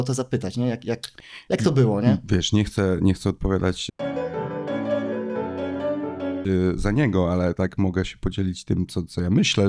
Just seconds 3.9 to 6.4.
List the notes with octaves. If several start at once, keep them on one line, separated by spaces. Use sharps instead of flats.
E2 C#4 C#5
B4
D3 G3 A4
B4
A2 C#4 C#5
D5
C#4 C#5
F#3 A3
B4
B4
F#2 A4
C#4 C#5
C#3 G3
D4 D5
F#2 A4
C#4 C#5